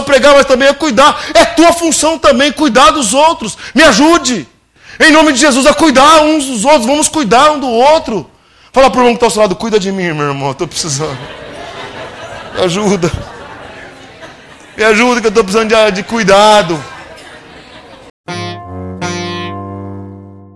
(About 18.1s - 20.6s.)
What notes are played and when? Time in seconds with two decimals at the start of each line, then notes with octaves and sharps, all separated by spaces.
18.28 G#2 F3
18.65 F#2
19.02 G2 F3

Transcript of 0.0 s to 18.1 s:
pregar, mas também é cuidar. É tua função também, cuidar dos outros. Me ajude. Em nome de Jesus, a cuidar uns dos outros. Vamos cuidar um do outro. Fala para o irmão que está ao seu lado, cuida de mim, meu irmão. Estou precisando. Me ajuda. Me ajuda que eu estou precisando de, de cuidado.